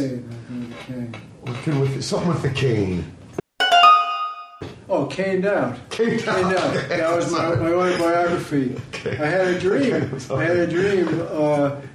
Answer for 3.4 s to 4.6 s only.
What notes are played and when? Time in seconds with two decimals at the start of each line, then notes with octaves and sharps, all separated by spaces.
3.60 F#5
3.72 F5
3.83 D#6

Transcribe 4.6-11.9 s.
Oh, caned out. Caned Caned out. That was my, my autobiography. I had a dream. Okay. I had a dream uh,